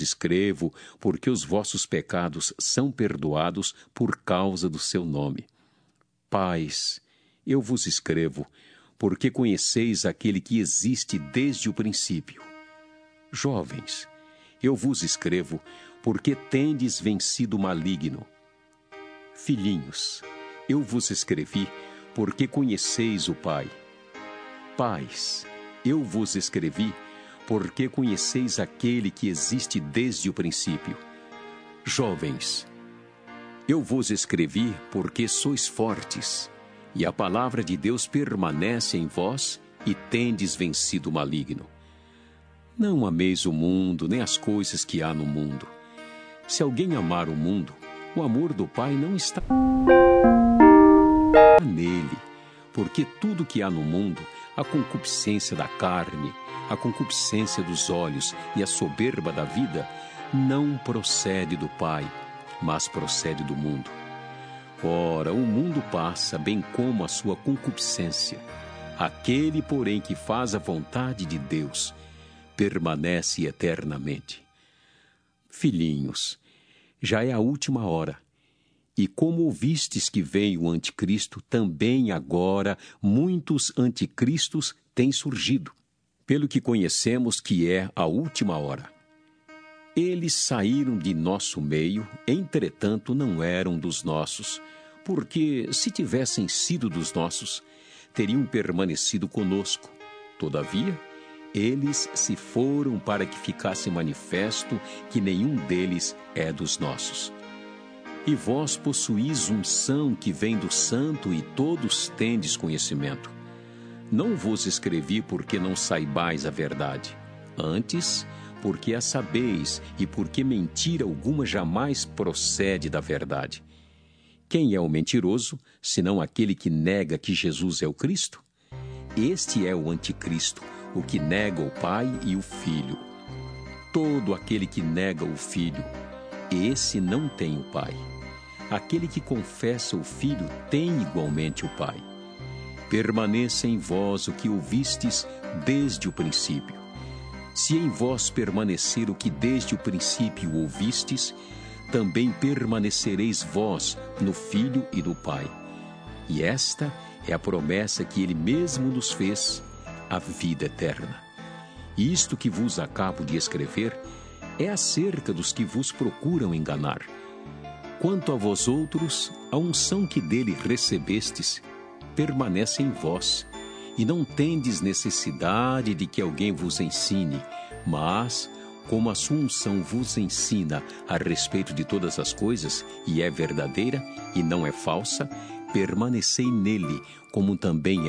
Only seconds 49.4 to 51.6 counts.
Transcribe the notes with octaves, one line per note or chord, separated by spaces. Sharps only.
C4
F4 C5 G5
A#3
D#4 G4
D#4
A#4 D#5 G#5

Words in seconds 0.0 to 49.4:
escrevo porque os vossos pecados são perdoados por causa do seu nome. Pais, eu vos escrevo porque conheceis aquele que existe desde o princípio. Jovens, eu vos escrevo porque tendes vencido o maligno. Filhinhos, eu vos escrevi porque conheceis o Pai. Pais, eu vos escrevi porque conheceis aquele que existe desde o princípio. Jovens, eu vos escrevi porque sois fortes, e a palavra de Deus permanece em vós, e tendes vencido o maligno. Não ameis o mundo, nem as coisas que há no mundo. Se alguém amar o mundo, o amor do Pai não está